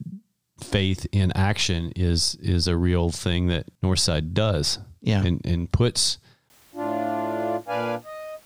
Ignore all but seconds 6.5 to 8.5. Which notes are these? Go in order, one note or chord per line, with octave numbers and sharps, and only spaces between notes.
A2 D4 F4
A#2 D4 B4 D5 F5 G#5
D#5